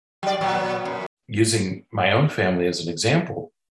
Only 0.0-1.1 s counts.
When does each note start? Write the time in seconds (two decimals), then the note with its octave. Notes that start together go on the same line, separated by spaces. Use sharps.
0.23 F#3 D5
0.41 A#2 F#3 B3
0.85 F#2